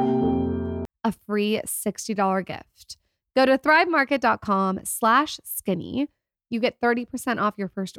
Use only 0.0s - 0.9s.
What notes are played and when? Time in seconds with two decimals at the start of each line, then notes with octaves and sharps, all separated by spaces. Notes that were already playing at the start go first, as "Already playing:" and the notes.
Already playing: C3 A#3 G5
0.21 F2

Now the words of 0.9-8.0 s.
a free $60 gift. Go to thrivemarket.com slash skinny you get 30% off your first